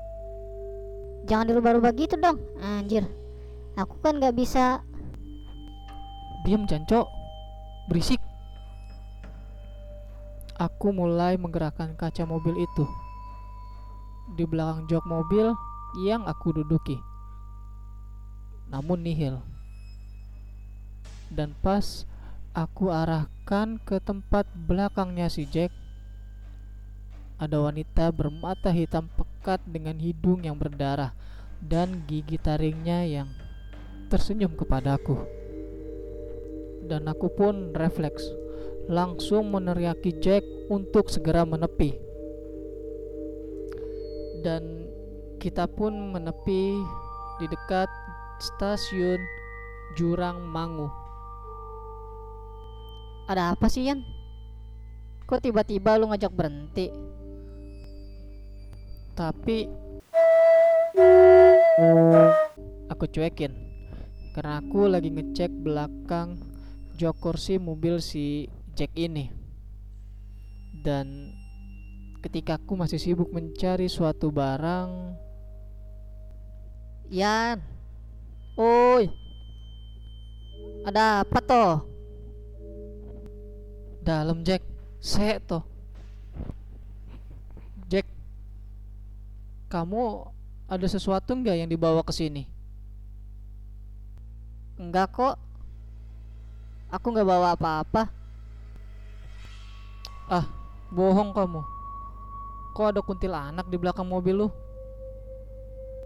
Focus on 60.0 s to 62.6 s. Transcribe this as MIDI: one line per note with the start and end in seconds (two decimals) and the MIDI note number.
60.14 60.82 76
60.97 61.56 66
60.97 61.98 76
61.79 62.28 52
62.11 62.42 75